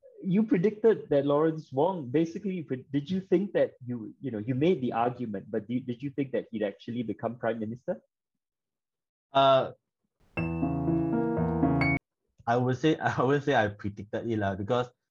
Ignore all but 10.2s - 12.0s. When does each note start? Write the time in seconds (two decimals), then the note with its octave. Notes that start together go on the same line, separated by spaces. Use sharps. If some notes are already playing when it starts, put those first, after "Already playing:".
10.37 E2 E7
10.62 C#3
10.87 E3
11.12 A#3
11.37 E2
11.63 C#3
11.81 C#7